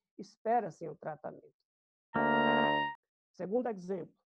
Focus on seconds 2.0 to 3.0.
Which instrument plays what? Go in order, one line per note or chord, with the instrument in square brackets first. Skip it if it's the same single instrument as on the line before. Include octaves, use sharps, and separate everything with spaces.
[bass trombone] D2 [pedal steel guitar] A#3 [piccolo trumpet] A#5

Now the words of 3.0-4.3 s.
Segundo exemplo,